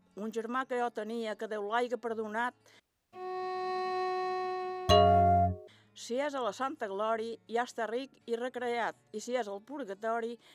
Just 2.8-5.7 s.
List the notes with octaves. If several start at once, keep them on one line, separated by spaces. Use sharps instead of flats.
F#4
F#2 G#4 D#5 F5 C#6